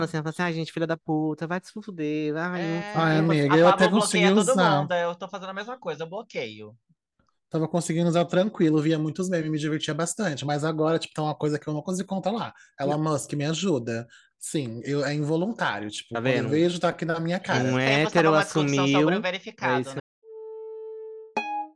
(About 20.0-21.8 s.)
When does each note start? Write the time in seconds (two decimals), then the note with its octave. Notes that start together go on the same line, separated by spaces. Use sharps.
20.25 A4
21.37 D#4 G#5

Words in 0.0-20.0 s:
assim, eu falo assim, ai, gente, filha da puta, vai te fuder, ai, não É, sei o Ai, quê." amiga, a eu até consegui usar. mundo, eu tô fazendo a mesma coisa, eu bloqueio. Tava conseguindo usar tranquilo, via muitos memes, me divertia bastante. Mas agora, tipo, tá uma coisa que eu não consigo controlar. Elon Musk me ajuda. Sim, eu, é involuntário. Tipo, Tá quando eu vendo? vejo, tá aqui na minha cara. Um Sempre hétero assumiu, sobre o é verificado, isso que né?